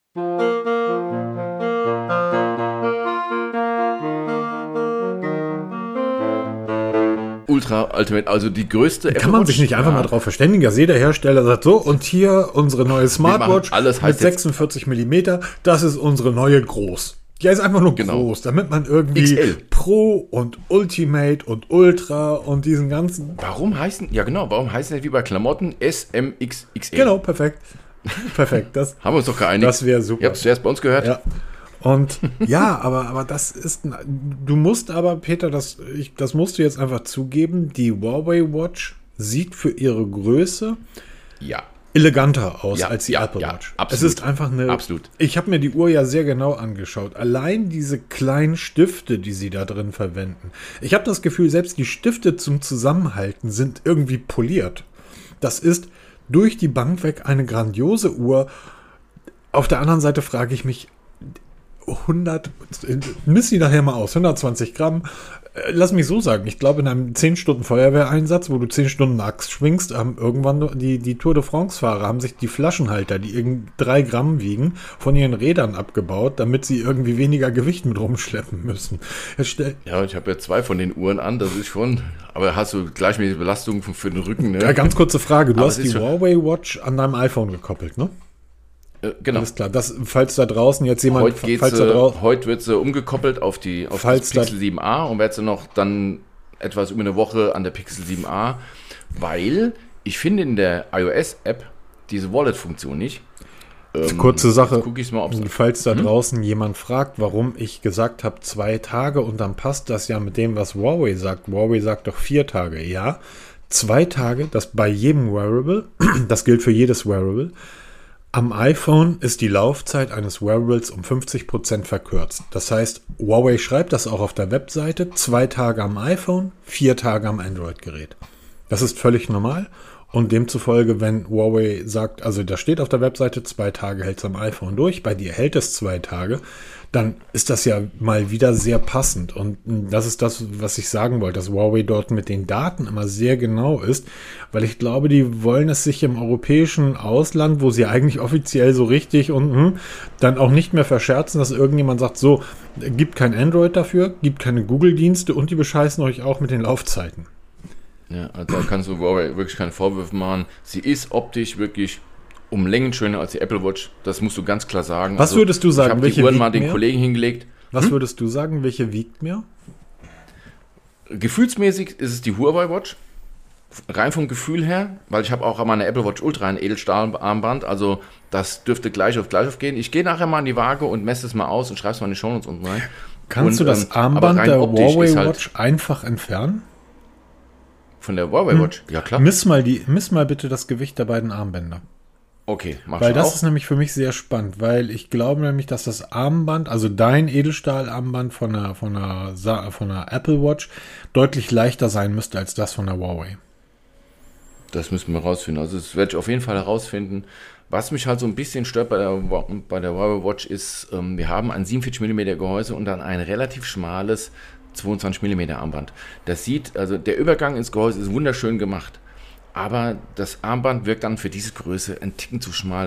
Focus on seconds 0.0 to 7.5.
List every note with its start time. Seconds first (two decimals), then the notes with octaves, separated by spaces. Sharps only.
0.15 F3
0.39 A#3
0.64 A#3
0.87 F3
1.11 A#2
1.36 F3
1.59 A#3
1.85 A#2
2.09 F3
2.32 A#2
2.57 A#2
2.81 A#3
3.05 F4
3.30 A#3
3.53 A#3
3.78 F4
4.02 D#3
4.25 A#3
4.49 D#3
4.74 A#3
4.98 F#3
5.23 D#3
5.46 F#3
5.70 A#3
5.95 C4
6.19 A2
6.43 A2
6.67 A2
6.91 A2
7.16 A2